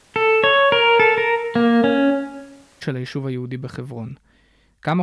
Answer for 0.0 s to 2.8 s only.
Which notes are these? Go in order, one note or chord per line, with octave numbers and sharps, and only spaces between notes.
A4
C#5
A#4
A4
A#4
A#3
C#4